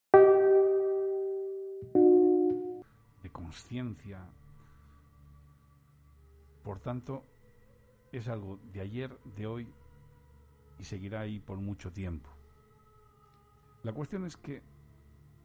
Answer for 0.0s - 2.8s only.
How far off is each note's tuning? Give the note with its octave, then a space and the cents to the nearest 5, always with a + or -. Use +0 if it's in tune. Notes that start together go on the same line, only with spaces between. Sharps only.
G4 -15 D#5 +0
D#4 -45 F#4 -40